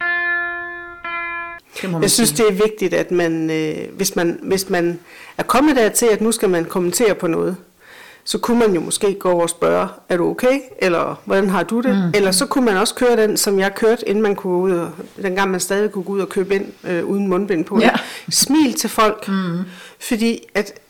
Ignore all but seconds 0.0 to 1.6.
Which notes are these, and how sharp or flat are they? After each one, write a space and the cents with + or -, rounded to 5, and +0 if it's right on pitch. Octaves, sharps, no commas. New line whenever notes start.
F4 -10
F4 -40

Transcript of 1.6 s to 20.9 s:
Jeg synes, sige. det er vigtigt, at man, øh, hvis, man, hvis man er kommet dertil, at nu skal man kommentere på noget, så kunne man jo måske gå over og spørge, er du okay? Eller hvordan har du det? Mm. Eller så kunne man også køre den, som jeg kørte, inden man kunne gå ud, og, dengang man stadig kunne gå ud og købe ind øh, uden mundbind på. Ja. Smil til folk. Mm. Fordi at,